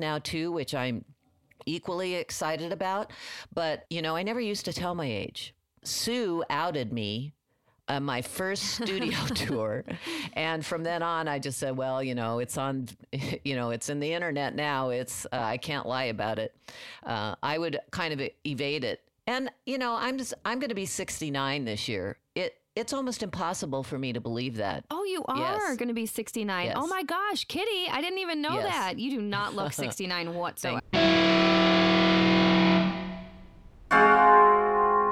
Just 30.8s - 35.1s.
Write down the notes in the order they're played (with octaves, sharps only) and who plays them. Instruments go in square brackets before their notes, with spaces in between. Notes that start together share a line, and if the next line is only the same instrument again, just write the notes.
[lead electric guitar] F#3 E4
[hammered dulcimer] G#3 C4 F4 F#4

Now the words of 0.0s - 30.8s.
now too, which I'm equally excited about. But you know, I never used to tell my age. Sue outed me uh, my first studio tour. And from then on, I just said, well, you know, it's on, you know, it's in the internet now. It's, uh, I can't lie about it. Uh, I would kind of evade it. And, you know, I'm just, I'm going to be 69 this year. It, it's almost impossible for me to believe that. Oh, you are yes. going to be 69. Yes. Oh my gosh, Kitti, I didn't even know yes. that. You do not look 69 whatsoever.